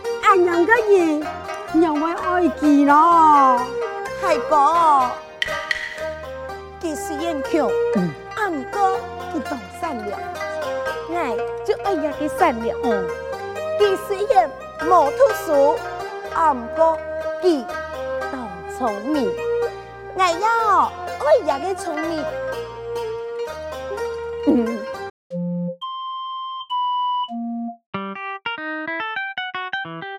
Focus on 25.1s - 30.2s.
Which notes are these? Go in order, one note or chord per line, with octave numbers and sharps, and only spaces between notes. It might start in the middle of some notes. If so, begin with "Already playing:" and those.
F3
C6
B5
A#3
G3
G4
A#4
D#4
E4
A4
G5
F#5
F#4
G5
E3
G4